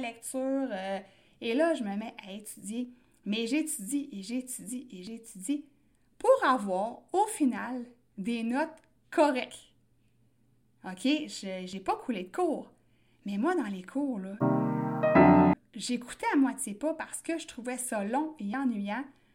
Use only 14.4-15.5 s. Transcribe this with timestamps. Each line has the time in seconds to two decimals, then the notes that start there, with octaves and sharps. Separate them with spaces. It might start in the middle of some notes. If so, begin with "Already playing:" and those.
Already playing: C3 D#3 G3 A#3
15.03 D#5
15.15 F2 D3 F#3 E5